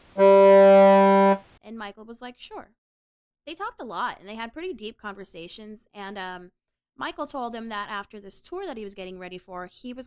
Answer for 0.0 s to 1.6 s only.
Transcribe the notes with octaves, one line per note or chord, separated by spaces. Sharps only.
G3